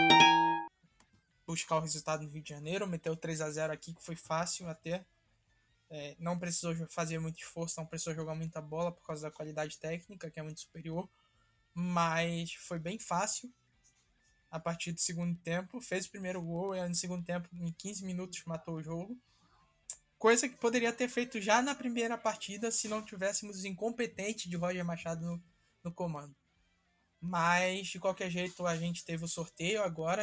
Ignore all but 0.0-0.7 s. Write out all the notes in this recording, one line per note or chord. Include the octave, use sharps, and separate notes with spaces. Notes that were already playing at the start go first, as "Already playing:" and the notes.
Already playing: E3 G5
A#5
G#5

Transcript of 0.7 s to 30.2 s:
buscar o resultado no Rio de Janeiro, meteu 3 a 0 aqui, que foi fácil até. É, não precisou fazer muito esforço, não precisou jogar muita bola por causa da qualidade técnica, que é muito superior, mas foi bem fácil a partir do segundo tempo. Fez o primeiro gol e no segundo tempo, em 15 minutos, matou o jogo. Coisa que poderia ter feito já na primeira partida se não tivéssemos incompetente de Roger Machado no, no comando. Mas, de qualquer jeito, a gente teve o sorteio agora.